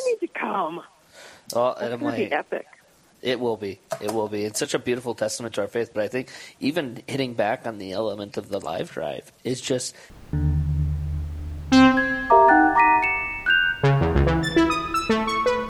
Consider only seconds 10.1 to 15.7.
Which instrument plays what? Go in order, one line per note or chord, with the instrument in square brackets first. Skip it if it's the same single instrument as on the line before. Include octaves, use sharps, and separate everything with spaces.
[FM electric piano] D#2 D3
[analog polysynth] C4
[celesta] G#6
G4 A#4 E5 F5 A#5 D6
D#4 F#5 G5 F#6 A6
A#5 D6 A#6 B6 D#7
C#7 E7
F#6 G6 F7
[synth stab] C#3
E2
C#2
E3
A6
E4
D#6
E6
A3
C#6
B4